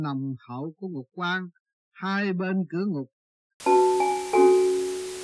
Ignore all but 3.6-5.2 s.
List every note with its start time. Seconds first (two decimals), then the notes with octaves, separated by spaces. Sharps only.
3.66 C#4 F#4 B4 A5
4.00 G#5
4.33 C#4 F#4 A4 G#5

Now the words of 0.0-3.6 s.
nồng hậu của ngục quan, hai bên cửa ngục